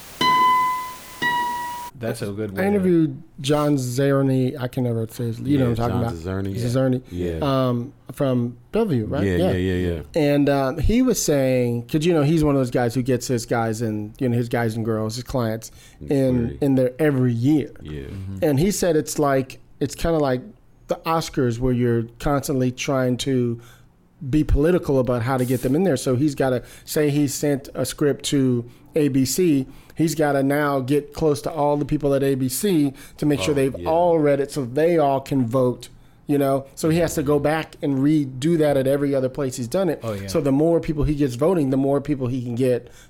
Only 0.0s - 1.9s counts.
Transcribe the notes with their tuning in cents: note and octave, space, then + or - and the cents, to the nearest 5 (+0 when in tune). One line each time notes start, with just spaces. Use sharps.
B5 +35
B5 -35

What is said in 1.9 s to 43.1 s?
that's a good way I to- interviewed John Zerny. I can never say his. You know what I'm John talking about. Zerny. Zerny. Yeah. Um, from Bellevue, right? Yeah, yeah, yeah, yeah. And um, he was saying, because you know he's one of those guys who gets his guys and you know his guys and girls, his clients, in in there every year. Yeah. And he said it's like it's kind of like the Oscars where you're constantly trying to be political about how to get them in there. So he's got to say he sent a script to ABC. He's got to now get close to all the people at ABC to make sure Oh, they've yeah. all read it so they all can vote. You know, so he has to go back and redo that at every other place he's done it. Oh, yeah. So the more people he gets voting, the more people he can get.